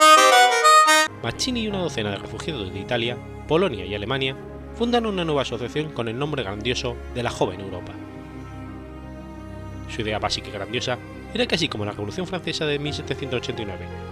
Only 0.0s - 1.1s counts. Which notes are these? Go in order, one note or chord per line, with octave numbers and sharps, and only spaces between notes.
D#4 D#5
C4 G4
B4 F#5
A#4
D#5
D#4 A#5